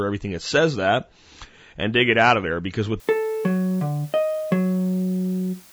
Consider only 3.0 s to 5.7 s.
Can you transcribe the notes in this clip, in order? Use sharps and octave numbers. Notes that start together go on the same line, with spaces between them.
A4
F#3
D3
D#5
F#3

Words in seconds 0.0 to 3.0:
everything that says that and dig it out of there because with